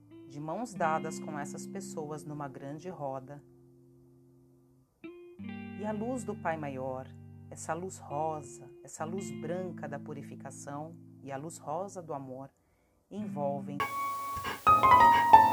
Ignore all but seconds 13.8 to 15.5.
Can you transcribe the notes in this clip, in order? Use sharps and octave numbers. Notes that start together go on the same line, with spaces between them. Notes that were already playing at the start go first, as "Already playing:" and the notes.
Already playing: C#6
D#6
C6
B5
A#5
A5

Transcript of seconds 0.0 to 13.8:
de mãos dadas com essas pessoas numa grande roda. E a luz do Pai Maior, essa luz rosa, essa luz branca da purificação e a luz rosa do amor envolvem